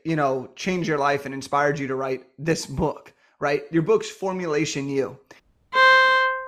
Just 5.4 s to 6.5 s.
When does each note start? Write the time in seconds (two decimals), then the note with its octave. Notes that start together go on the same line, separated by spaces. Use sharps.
5.75 C5